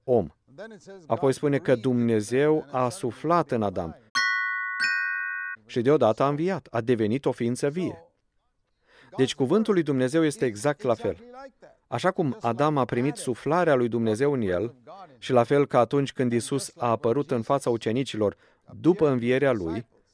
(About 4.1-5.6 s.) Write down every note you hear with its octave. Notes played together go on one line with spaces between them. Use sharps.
C#6 F#6 A#6 B6
F#6 G6 A#6 D#7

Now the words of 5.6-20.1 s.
și deodată a înviat, a devenit o ființă vie. Deci cuvântul lui Dumnezeu este exact la fel. Așa cum Adam a primit suflarea lui Dumnezeu în el, și la fel ca atunci când Isus a apărut în fața ucenicilor după învierea lui,